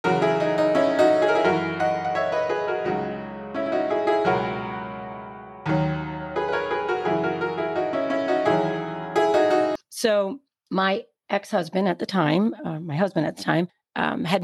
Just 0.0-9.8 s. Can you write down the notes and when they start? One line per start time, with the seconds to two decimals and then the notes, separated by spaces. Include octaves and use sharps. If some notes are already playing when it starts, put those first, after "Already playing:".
0.04 E2 C#3 F#3 F#4 A#4
0.22 E4 G#4
0.40 D#4
0.58 D#4
0.75 C#4 E4
0.99 D#4 F#4
1.22 G#4
1.28 A#4
1.35 E4 G#4
1.44 F#2 F#4 A#4
1.50 E3
1.80 D#5 F#5
2.05 F#5
2.15 C#5 E5
2.32 B4 D#5
2.49 G#4 B4
2.67 F#4 A#4
2.84 C#2 C#3 F#3 D#4 F#4
3.54 C#4 E4
3.66 E4
3.72 D#4 F#4
3.90 E4 G#4
4.07 E4 G#4
4.25 C#2 B2 F#3 F#4 A#4
5.66 D#2 D#3 F#3
6.36 G#4 B4
6.48 B4
6.52 A#4 C#5
6.71 G#4 B4
6.88 F#4 A#4
7.05 F#2 C#3 E3 E4 G#4
7.24 F#4 A#4
7.40 F#4 A#4
7.57 E4 G#4
7.75 D#4 F#4
7.93 C#4 E4
8.10 C#4 E4
8.28 D#4 F#4
8.45 E2 D#3 F#3 E4 G#4
9.16 E4 G#4
9.34 D#4 F#4
9.50 D#4 F#4